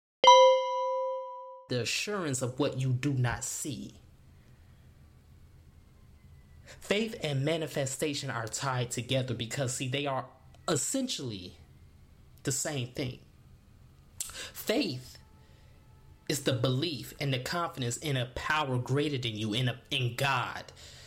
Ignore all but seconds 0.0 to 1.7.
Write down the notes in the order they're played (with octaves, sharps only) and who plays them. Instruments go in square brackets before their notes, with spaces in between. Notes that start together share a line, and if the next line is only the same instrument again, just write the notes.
[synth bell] C5 B5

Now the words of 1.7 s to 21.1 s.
the assurance of what you do not see. Faith and manifestation are tied together because, see, they are essentially the same thing. Faith is the belief and the confidence in a power greater than you, in, a, in God.